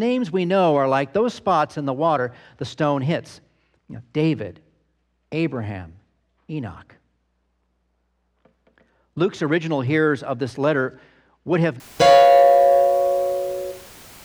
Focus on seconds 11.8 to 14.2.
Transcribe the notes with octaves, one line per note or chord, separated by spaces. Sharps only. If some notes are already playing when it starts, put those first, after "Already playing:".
F#4 B4 C#5 F5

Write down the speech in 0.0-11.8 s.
names we know are like those spots in the water the stone hits. You know, David, Abraham, Enoch. Luke's original hearers of this letter would have